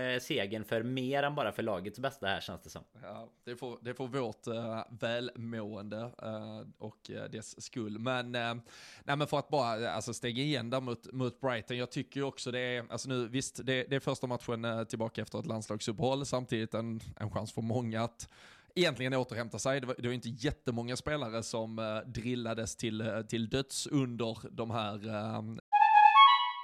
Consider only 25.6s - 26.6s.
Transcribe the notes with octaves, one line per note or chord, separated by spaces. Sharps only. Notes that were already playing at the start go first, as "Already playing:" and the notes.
G#5
A5
G#5
A5
C#6
B5